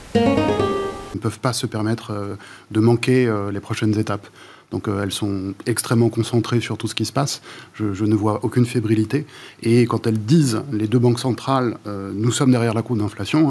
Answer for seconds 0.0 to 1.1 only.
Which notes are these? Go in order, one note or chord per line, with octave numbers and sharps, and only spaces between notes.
A#3
C#4
D#4
G#4
G4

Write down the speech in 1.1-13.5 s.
peuvent pas se permettre de manquer les prochaines étapes. Donc euh, elles sont extrêmement concentrées sur tout ce qui se passe. Je, ne vois aucune fébrilité. Et quand elles disent, les deux banques centrales, euh, nous sommes derrière la courbe d'inflation,